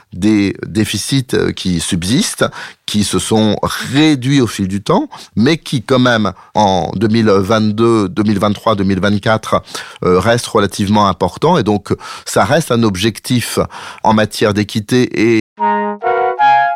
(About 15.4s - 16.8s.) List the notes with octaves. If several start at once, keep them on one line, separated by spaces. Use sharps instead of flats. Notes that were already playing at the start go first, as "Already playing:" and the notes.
G#3 A#5
F#4 A#4 B4 F5 F#5
F5 G#5